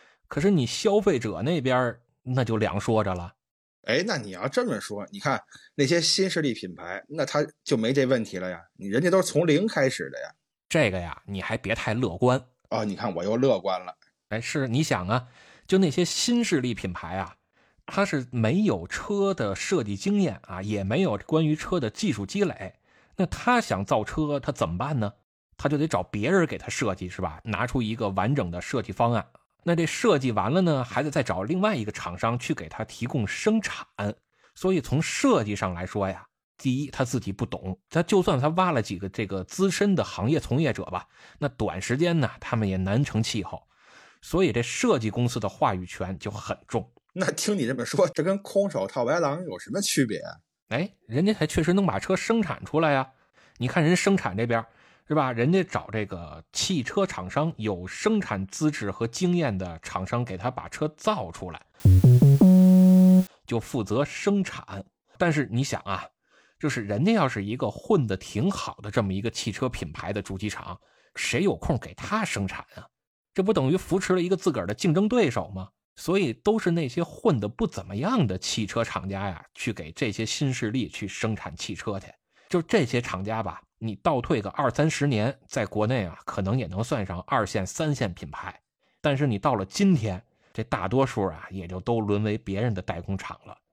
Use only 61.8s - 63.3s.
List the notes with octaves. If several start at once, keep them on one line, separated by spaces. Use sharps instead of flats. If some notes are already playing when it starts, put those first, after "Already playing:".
F#2
B2
C#3
F#3